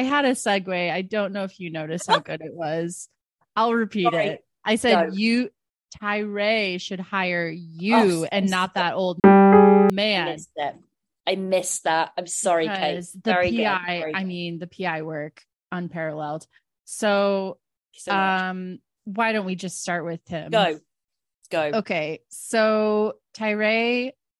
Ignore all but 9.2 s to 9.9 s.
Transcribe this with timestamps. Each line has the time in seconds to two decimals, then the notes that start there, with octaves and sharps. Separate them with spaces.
9.24 G3
9.53 G#4